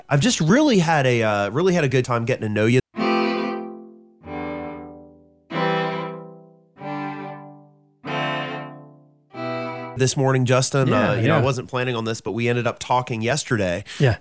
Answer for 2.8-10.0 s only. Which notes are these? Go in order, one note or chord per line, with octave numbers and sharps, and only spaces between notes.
F3 A3 C4 G4 B4
E2 D3 G3
E3 G3 C4 E4
D3 G3 D4 G4
D3 F3 A3 C4
B2 B3 E4 G4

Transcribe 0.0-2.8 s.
I've just really had a uh, really had a good time getting to know you